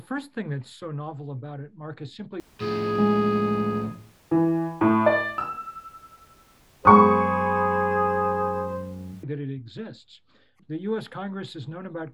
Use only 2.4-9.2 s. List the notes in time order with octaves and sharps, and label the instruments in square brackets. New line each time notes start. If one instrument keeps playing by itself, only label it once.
[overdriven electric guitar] A2 F3 [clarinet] G#4
[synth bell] G#3
[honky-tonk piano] E3
A2
D5
E6
[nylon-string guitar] F#2 G#3 B3 [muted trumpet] G#4 [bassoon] C5 [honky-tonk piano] B5 C#6 D#6